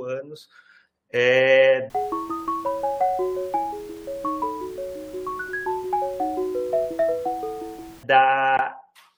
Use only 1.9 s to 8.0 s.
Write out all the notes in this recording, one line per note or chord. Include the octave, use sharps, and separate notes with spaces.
G#4 F#5
E4 C#6
E4 D#6
E4 C#6
C#5 B5
C#5 G#5
C#5 F#5
F#4
C#5
E4 G#5
G#4
E4
C#5
D#4 C#6
A4 B5
F#4
C#5
D#4
F#4
C#6
F#4
F#6
F#4 G#6
F#4 A5
F#4
G#5
C#5
D#4 F#5
F#4
B4
B4 E5
E4
E5
B4
E4 F#5
A4
E4
E4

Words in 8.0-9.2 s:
da